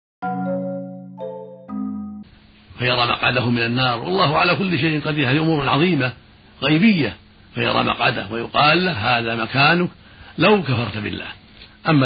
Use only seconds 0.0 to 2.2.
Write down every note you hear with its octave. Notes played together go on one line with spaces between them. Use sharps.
C3 F#3 C#4 B4 F#5 F6
C#5
A4 C5 E5 A5
F2 G#3 C4 D#6